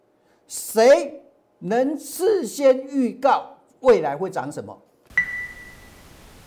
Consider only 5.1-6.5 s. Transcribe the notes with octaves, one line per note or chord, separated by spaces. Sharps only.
B6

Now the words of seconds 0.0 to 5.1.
谁能事先预告未来会涨什么？